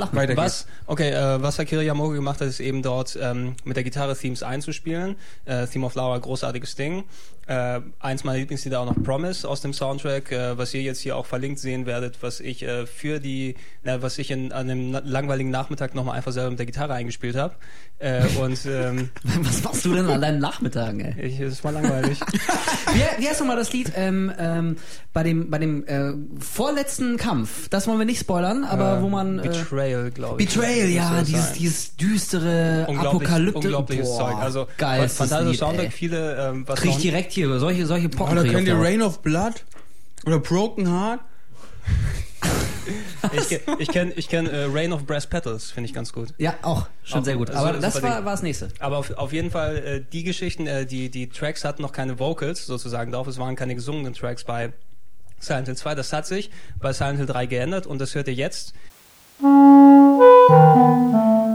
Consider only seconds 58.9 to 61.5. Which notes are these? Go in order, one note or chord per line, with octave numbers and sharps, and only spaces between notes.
C#4
B4
D#3
B3
A3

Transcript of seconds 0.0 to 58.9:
lachen. Weiter Was, okay, äh, was Akira Yamaoka gemacht hat, ist eben dort ähm, mit der Gitarre Themes einzuspielen. Äh, Theme of Flower, großartiges Ding. Äh, eins meiner Lieblingslieder auch noch Promise aus dem Soundtrack, äh, was ihr jetzt hier auch verlinkt sehen werdet, was ich äh, für die, na, was ich in, an einem langweiligen Nachmittag nochmal einfach selber mit der Gitarre eingespielt habe. Äh, und ähm, Was machst du denn an deinen Nachmittagen, ey? ich, es war langweilig. Wie, wie heißt nochmal das Lied? Ähm, ähm, bei dem, bei dem äh, vorletzten Kampf. Das wollen wir nicht spoilern, aber Äh, wo man... Äh, Betrayal, glaube ich. Betrayal, ja, es dieses, sein. dieses düstere Unglaublich, Apokalypte. unglaubliches Boah, Zeug. Also geil. fantastischer Soundtrack, viele ähm, was Krieg ich direkt hier solche solche Oder Pocken. kennt ihr Rain of Blood? Oder Broken Heart? Ich, ich kenne ich kenn, äh, Rain of Brass Petals, finde ich ganz gut. Ja, auch schon Auch sehr gut. so- Aber super das war, war das nächste. Aber auf, auf jeden Fall, äh, die Geschichten, äh, die, die Tracks hatten noch keine Vocals sozusagen drauf. Es waren keine gesungenen Tracks bei Silent Hill 2. Das hat sich bei Silent Hill 3 geändert und das hört ihr jetzt.